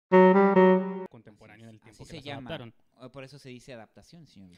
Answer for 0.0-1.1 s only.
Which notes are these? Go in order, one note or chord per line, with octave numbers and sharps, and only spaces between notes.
F#3
G3
F#3